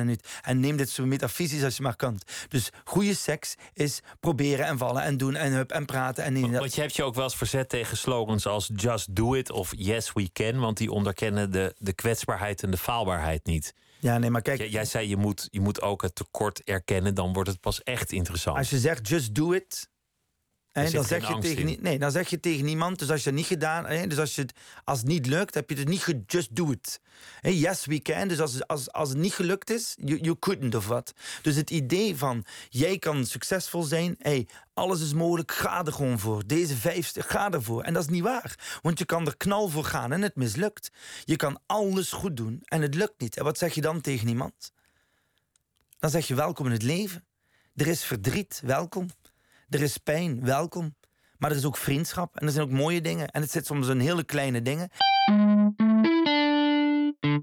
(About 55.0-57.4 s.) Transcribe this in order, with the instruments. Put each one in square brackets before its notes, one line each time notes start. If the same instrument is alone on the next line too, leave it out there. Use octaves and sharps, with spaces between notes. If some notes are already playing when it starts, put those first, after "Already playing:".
[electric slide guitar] G5
G#3
A3
E4
D4
D3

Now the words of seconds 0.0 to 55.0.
en niet. En neem dit zo metafysisch als je maar kan. Dus goede seks is proberen en vallen en doen en hup en praten. En dat- Want je hebt je ook wel eens verzet tegen slogans als Just Do It of Yes We Can. Want die onderkennen de, de kwetsbaarheid en de faalbaarheid niet. ja, nee, maar kijk... Jij, jij zei je moet, je moet ook het tekort erkennen, dan wordt het pas echt interessant. Als je zegt just do it. Zit dan, zeg je tegen, in. nee, dan zeg je tegen niemand. Dus als je het niet gedaan hè, dus als, je het, als het niet lukt, heb je het niet ge, just do it. Yes, we can. Dus als, als, als het niet gelukt is, you, you couldn't of wat. Dus het idee van jij kan succesvol zijn, hey, alles is mogelijk, ga er gewoon voor. Deze vijfste, ga ervoor. En dat is niet waar. Want je kan er knal voor gaan en het mislukt. Je kan alles goed doen en het lukt niet. En wat zeg je dan tegen iemand? Dan zeg je welkom in het leven. Er is verdriet, welkom. Er is pijn, welkom. Maar er is ook vriendschap en er zijn ook mooie dingen. En het zit soms in hele kleine dingen.